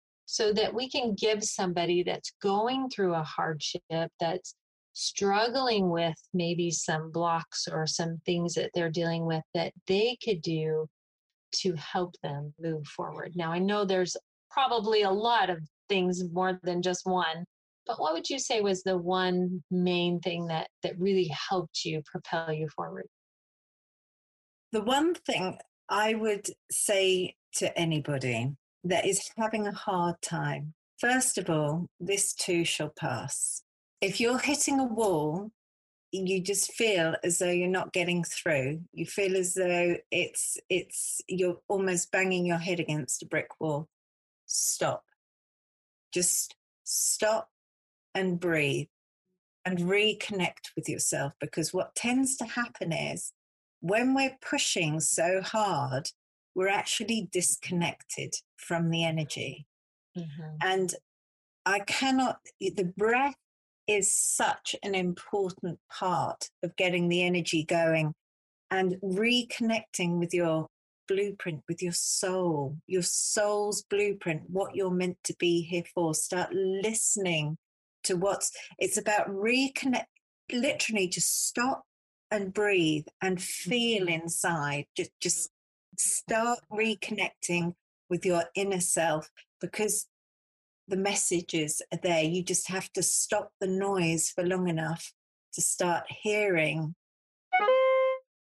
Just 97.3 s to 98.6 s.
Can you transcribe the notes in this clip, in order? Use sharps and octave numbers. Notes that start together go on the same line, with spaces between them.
F#5
G#4
C5